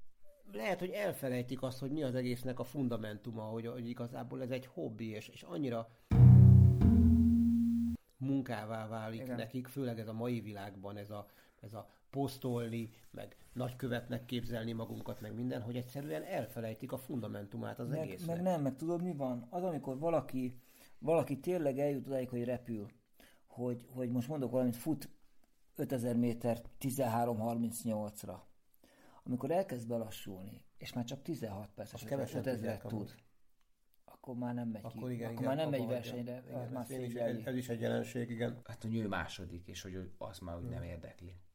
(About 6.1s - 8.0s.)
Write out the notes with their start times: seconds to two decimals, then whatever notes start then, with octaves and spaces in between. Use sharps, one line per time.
6.11 B1 F#2
6.81 E2 A#3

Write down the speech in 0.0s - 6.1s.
lehet, hogy elfelejtik azt, hogy mi az egésznek a fundamentuma, hogy, hogy igazából ez egy hobbi, és, és annyira